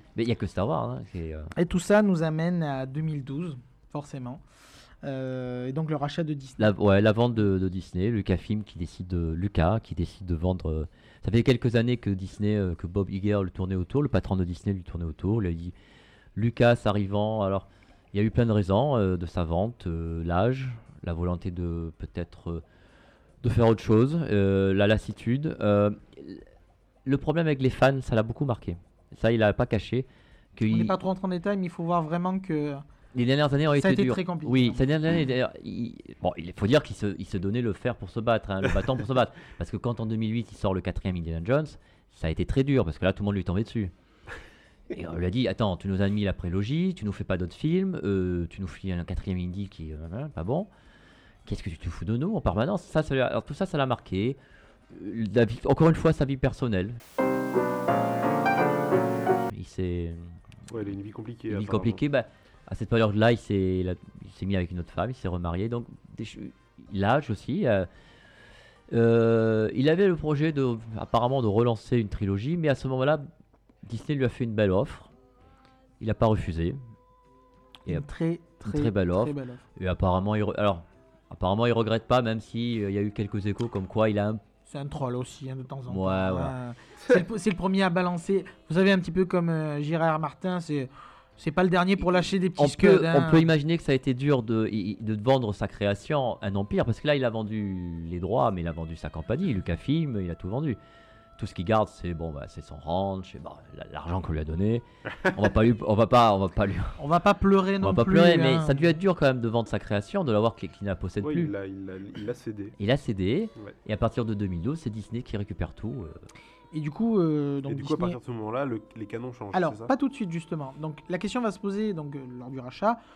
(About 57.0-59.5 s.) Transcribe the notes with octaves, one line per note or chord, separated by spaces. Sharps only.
C3 D#3 G3 C4 C5
B2 F#3 B3 D4
A#2 F3 G#3 C#4 F5
D3 F3 A#3 C#4
G5
C#3 F3 A3 D4 F#5
A#2 F#3 A3 C#4
A#2 F#3 A#3 C#4 F#5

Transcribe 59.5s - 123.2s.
Il s'est Ouais, il a une vie compliquée. une vie compliquée. Bah, à cette période-là, il s'est mis avec une autre femme, il s'est remarié. Donc, l'âge aussi. euh, euh, il avait le projet de, apparemment de relancer une trilogie, mais à ce moment-là, Disney lui a fait une belle offre. Il n'a pas refusé. Et, une très très, très belle offre. belle offre. et apparemment, il, re- alors, apparemment, il regrette pas, même si euh, y a eu quelques échos comme quoi il a un C'est un troll aussi, hein, de temps en temps. Ouais, hein. voilà. C'est le, c'est le premier à balancer. Vous savez, un petit peu comme euh, Gérard Martin, c'est c'est pas le dernier pour lâcher des petits on peut, scuds, hein. on peut imaginer que ça a été dur de, de vendre sa création, un empire, parce que là, il a vendu les droits, mais il a vendu sa compagnie, Lucasfilm, il a tout vendu. Tout ce qu'il garde, c'est bon, bah, c'est son ranch, bah, la- l'argent qu'on lui a donné. On va pas lui, on va pas, on va pas lui, On va pas pleurer on non va pas plus. pleurer, mais hein. ça a dû être dur quand même de vendre sa création, de l'avoir qui, qui ne la possède Ouais, plus. il l'a cédé. Il a cédé, Ouais. et à partir de 2012, c'est Disney qui récupère tout. euh. Et du coup, euh, donc Et du coup, à partir de ce moment-là, le- les canons changent. Alors, ça pas tout de suite justement. Donc la question va se poser donc euh, lors du rachat.